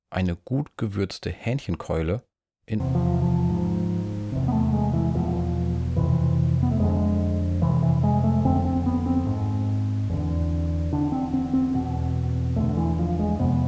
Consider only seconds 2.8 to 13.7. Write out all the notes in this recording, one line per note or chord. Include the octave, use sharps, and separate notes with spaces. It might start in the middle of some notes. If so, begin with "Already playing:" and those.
Already playing: E2 C3
F3
F3
G#2
E2 C3
B3
A3
G#3
E3
E2 B2 F3
F2 C3 E3
B3
A3
F2 D3 G#3
F2 C3 E3
E3
G#3
A3
F2 D3 C4
C4
B3
C4
G#2
E2 D3
E2 D3 D4
C4
C4
C4
E2 B2
E2 D3 A3
E3
F3
G#3
F2 C3 B3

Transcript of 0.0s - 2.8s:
eine gut gewürzte Hähnchenkeule in